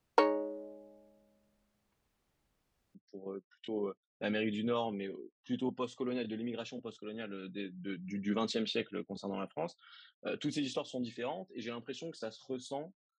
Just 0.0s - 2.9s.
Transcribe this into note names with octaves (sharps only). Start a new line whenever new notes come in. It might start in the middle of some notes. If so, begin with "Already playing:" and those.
G#3 D#4 C#5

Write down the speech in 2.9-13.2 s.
pour plutôt l'Amérique du Nord, mais plutôt post-coloniale, de l'immigration post-coloniale du XXe siècle concernant la France. toutes ces histoires sont différentes et j'ai l'impression que ça se ressent